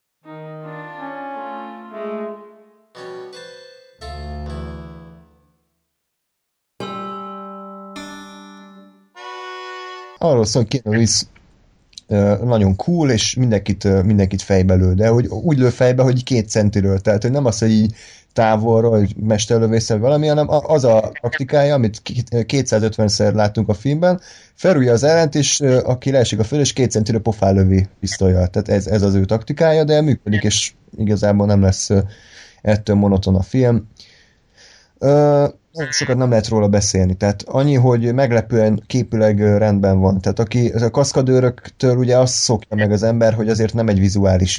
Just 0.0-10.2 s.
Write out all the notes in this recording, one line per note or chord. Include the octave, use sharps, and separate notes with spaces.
D#3 D#4
D4 F4
C#4
A3 F4
G#3 A3
B2 G3 C#4
B4 C5 A5
D2 F4 A4 E5
E2 E4
G3 G#5 C6 E6
D4
D4 F#4 B4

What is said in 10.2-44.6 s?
Arról szól, hogy Keanu Reeves nagyon cool, és mindenkit, mindenkit fejbe lő, de hogy úgy lő fejbe, hogy két centiről, tehát hogy nem az, hogy így távolról, mesterlövészel valami, hanem az a taktikája, amit ki- 250-szer láttunk a filmben, felülje az ellent, és aki leesik a föl, és két centiről pofán lövi pisztolyjal. Tehát ez, ez az ő taktikája, de működik, és igazából nem lesz ettől monoton a film. Sokat nem lehet róla beszélni, tehát annyi, hogy meglepően képileg rendben van. Tehát aki a kaszkadőröktől ugye azt szokja meg az ember, hogy azért nem egy vizuális